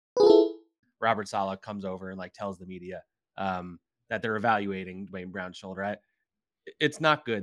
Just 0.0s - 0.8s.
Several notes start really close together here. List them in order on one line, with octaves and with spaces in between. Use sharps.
B4 G#4 F4 A4 E4